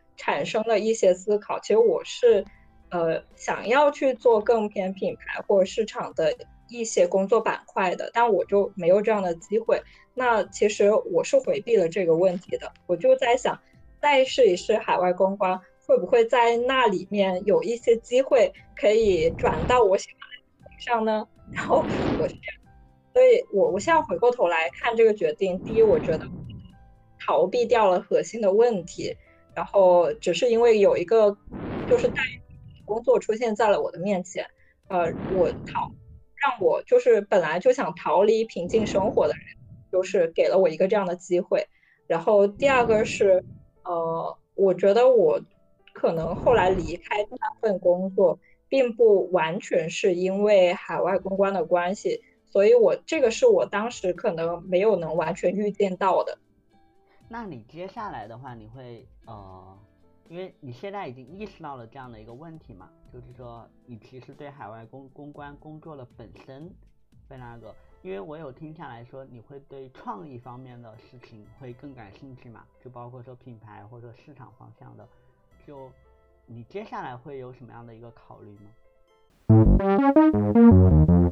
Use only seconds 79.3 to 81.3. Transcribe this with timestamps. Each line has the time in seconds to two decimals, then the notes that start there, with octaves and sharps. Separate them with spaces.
79.49 A2
79.65 G1
79.79 G3
79.98 C#4
80.16 D#4
80.34 G#2
80.55 A#3
80.71 F#2
80.91 D#2
81.08 F2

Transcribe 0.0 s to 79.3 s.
产生了一些思考。其实我是呃想要去做更偏品牌或市场的。一些工作板块的，但我就没有这样的机会。那其实我是回避了这个问题的。我就在想，再试一试海外公关，会不会在那里面有一些机会可以转到我喜欢的上呢？然后我是这样，所以我我现在回过头来看这个决定，第一，我觉得逃避掉了核心的问题，然后只是因为有一个就是代工作出现在了我的面前，呃，我逃。让我就是本来就想逃离平静生活的人，就是给了我一个这样的机会。然后第二个是，呃，我觉得我可能后来离开那份工作，并不完全是因为海外公关的关系，所以我这个是我当时可能没有能完全预见到的。那你接下来的话，你会呃？因为你现在已经意识到了这样的一个问题嘛，就是说你其实对海外公公关工作的本身会那个，因为我有听下来说你会对创意方面的事情会更感兴趣嘛，就包括说品牌或者市场方向的，就你接下来会有什么样的一个考虑吗？